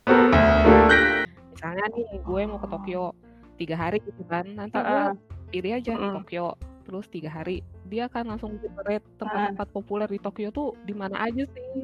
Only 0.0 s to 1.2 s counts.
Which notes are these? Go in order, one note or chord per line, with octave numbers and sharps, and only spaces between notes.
B3 C4 F#4 A4 A#4
D2
A3 A#3 D4 F4 G4 A4
F#6 G6 A#6 B6 D7